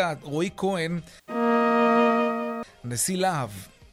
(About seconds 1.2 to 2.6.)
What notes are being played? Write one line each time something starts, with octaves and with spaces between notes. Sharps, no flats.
A#3 D#5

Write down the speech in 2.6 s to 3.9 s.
נשיא להב.